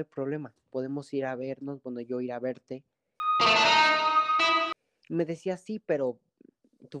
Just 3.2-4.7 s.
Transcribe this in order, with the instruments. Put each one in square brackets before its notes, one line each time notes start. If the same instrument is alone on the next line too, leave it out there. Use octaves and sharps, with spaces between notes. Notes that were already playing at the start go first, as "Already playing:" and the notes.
Already playing: [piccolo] D#6
[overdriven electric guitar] A#3
A3
D4
[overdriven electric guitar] D#4 [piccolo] D#6
[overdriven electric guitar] E4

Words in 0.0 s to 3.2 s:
problema, podemos ir a vernos, bueno, yo ir a verte.